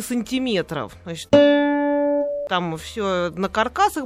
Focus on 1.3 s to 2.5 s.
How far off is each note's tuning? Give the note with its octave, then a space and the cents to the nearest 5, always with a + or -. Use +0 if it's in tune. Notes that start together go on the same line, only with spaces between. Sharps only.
D4 -30